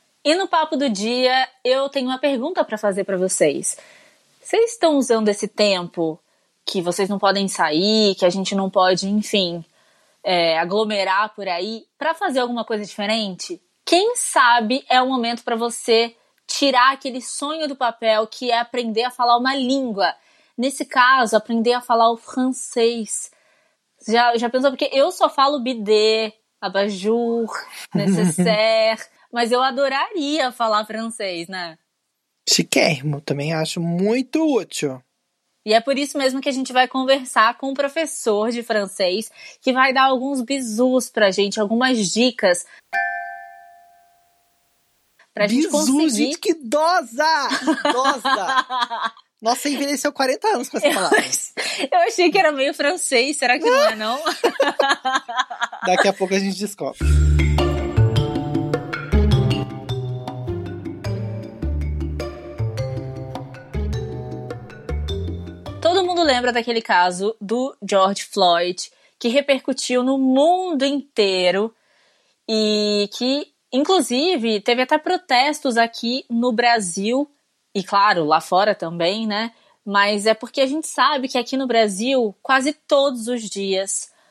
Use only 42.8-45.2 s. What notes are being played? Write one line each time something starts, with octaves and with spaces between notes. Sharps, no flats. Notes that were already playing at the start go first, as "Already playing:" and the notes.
F5 G5 G6 A6